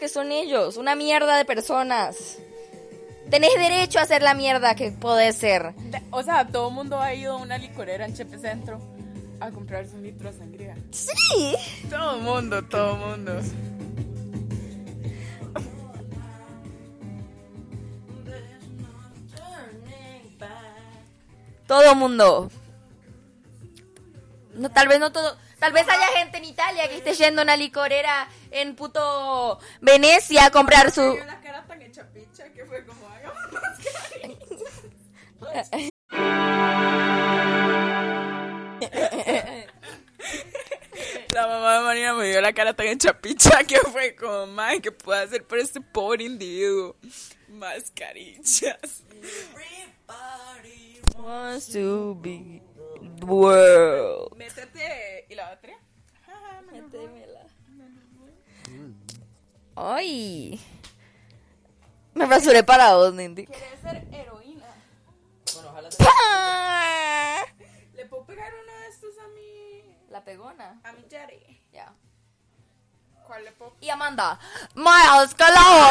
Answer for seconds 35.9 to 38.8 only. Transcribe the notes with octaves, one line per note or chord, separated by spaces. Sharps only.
D3 G3 E4 F#5